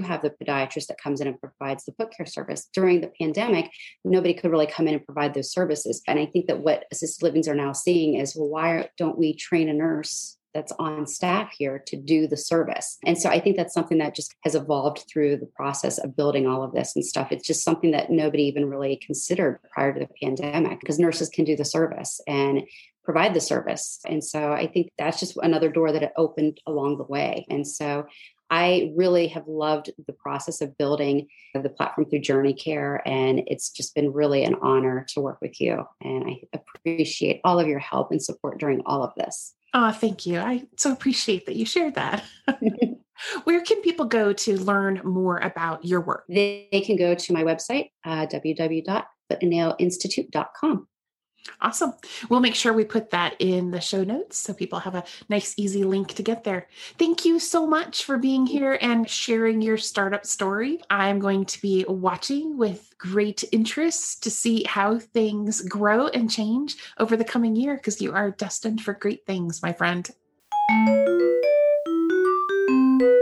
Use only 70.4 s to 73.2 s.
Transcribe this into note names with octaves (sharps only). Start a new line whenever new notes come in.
G#5
A3
C#5
F4
B4
D5
E4
F#4
D6
G4
C4
B4